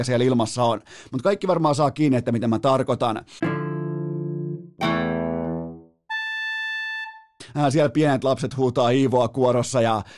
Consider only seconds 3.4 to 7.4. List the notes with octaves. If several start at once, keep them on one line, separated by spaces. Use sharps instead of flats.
D3 F3 E4
E2 E3 A3 G5
A5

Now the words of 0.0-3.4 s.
siellä ilmassa on, mutta kaikki varmaan saa kiinni, että mitä mä tarkoitan.